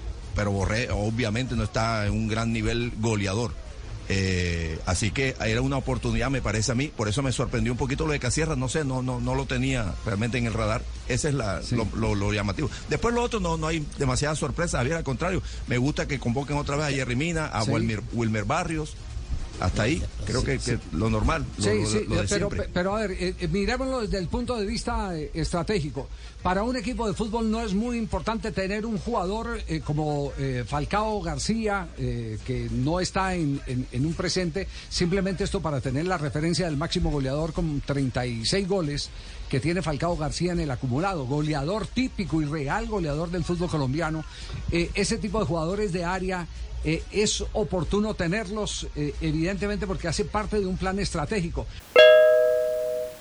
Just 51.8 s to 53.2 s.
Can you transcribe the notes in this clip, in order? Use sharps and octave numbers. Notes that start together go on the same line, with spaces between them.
B4 D#5